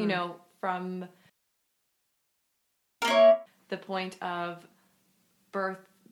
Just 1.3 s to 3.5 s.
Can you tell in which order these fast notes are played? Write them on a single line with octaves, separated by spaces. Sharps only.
A#4 A#3 E4 C#5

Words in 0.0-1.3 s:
You know, from